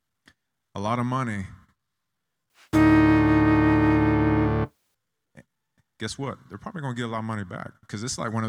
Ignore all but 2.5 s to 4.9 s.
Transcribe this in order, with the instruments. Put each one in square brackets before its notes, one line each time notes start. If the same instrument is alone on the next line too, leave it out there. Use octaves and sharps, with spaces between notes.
[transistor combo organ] D2 A2 [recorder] D#4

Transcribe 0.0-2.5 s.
a lot of money